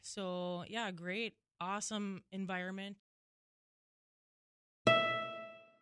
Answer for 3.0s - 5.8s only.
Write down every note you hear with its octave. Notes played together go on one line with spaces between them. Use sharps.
E5